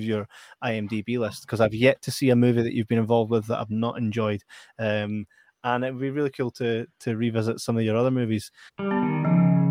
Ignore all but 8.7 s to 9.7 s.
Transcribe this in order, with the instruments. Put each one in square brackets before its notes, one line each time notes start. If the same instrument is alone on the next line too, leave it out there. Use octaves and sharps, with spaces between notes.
[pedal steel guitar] G3
[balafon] B3
[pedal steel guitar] D#3
[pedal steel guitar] C#3 [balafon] F3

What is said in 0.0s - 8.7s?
your IMDb list because I've yet to see a movie that you've been involved with that I've not enjoyed. Um, and it would be really cool to to revisit some of your other movies.